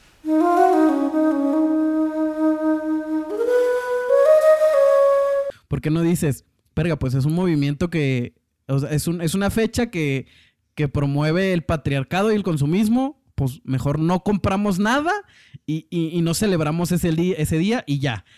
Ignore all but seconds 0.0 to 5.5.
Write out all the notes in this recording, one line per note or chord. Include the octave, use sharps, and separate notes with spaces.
D#4
F4
F#4
D#4
C#4
D#4
C#4
D#4
G#4
A#4
B4
C#5
D#5
D#5
D#5
C#5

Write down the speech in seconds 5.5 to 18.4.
¿Por qué no dices, verga, pues es un movimiento que, o sea, es, un- es una fecha que, que promueve el patriarcado y el consumismo, pues mejor no compramos nada y, y- y no celebramos ese día, ese día y ya.